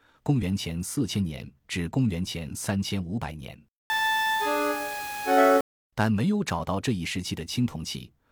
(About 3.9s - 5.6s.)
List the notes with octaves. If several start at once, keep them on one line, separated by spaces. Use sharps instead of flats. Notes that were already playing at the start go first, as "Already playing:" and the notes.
Already playing: A5
D4 G#4 G#5
C#4 F#4 A4 F#5
E5